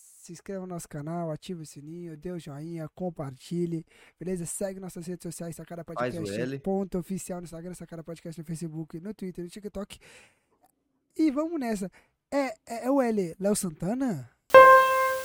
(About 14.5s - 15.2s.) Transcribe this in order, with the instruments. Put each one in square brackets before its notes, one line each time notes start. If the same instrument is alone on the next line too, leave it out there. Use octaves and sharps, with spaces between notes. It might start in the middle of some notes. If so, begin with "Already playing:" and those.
[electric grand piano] C5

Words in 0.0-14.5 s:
se inscreva no nosso canal, ative o sininho, dê o um joinha, compartilhe, beleza? Segue nossas redes sociais, Sacara Podcast, ponto oficial no Instagram, Sacara Podcast no Facebook, no Twitter, no TikTok. E vamos nessa. É, é, é o L, Léo Santana?